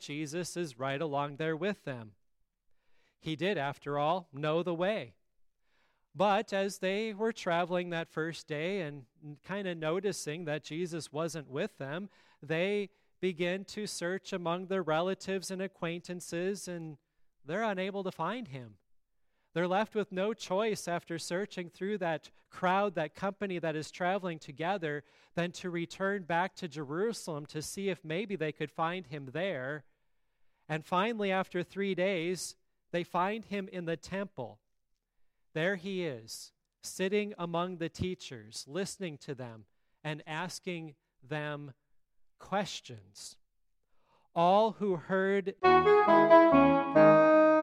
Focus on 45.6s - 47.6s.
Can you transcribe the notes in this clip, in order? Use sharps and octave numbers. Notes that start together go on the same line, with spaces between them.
E2 F#4
G#4
D#3 G#3 E4
E4
E2 C#4
D#3 G#3 D#4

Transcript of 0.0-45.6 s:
Jesus is right along there with them. He did, after all, know the way. But as they were traveling that first day and kind of noticing that Jesus wasn't with them, they begin to search among their relatives and acquaintances, and they're unable to find him. They're left with no choice after searching through that crowd, that company that is traveling together, than to return back to Jerusalem to see if maybe they could find him there. And finally, after three days, they find him in the temple. There he is, sitting among the teachers, listening to them and asking them questions. All who heard